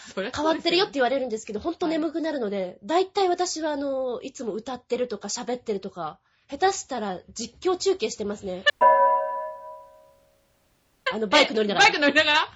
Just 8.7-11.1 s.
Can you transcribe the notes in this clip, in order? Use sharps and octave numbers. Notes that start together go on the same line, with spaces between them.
C#5 D#5 F#5 B5